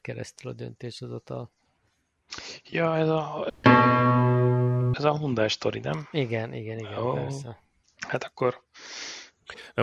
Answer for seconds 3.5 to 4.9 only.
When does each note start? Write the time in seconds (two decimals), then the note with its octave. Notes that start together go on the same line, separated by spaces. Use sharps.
3.66 B2